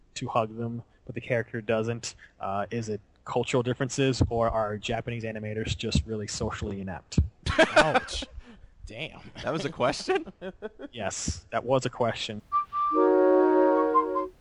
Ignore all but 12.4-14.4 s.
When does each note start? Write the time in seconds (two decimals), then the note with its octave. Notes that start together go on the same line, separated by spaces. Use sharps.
12.52 D6
12.72 D6
12.92 D#4 F#4 A#4 C#5
13.73 C#6
13.93 C6
14.14 C6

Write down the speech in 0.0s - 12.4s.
to hug them, but the character doesn't. Uh, is it cultural differences, or are Japanese animators just really socially inept? Ouch. Damn. That was a question. yes, that was a question.